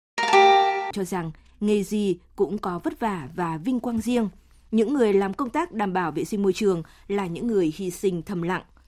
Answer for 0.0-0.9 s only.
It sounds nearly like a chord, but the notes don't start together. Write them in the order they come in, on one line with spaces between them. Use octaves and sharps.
A#4 F5 A5 G4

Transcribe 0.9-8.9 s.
cho rằng nghề gì cũng có vất vả và vinh quang riêng. Những người làm công tác đảm bảo vệ sinh môi trường là những người hy sinh thầm lặng.